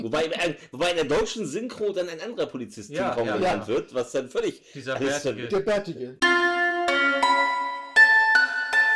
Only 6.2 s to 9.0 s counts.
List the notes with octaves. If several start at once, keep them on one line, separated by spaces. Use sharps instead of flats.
F4
C#4
B5
A5
F#6
A5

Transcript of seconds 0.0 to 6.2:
Wobei, im, äh, wobei in der deutschen Synchro dann ein anderer Polizist Ja, King Kong ja, genannt ja. wird, was dann völlig... Dieser bärtige. Der Bärtige.